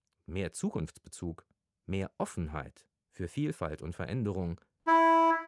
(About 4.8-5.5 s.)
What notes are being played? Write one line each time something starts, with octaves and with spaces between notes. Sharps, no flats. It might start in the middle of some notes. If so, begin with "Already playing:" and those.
E4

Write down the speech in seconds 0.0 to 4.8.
Mehr Zukunftsbezug, mehr Offenheit für Vielfalt und Veränderung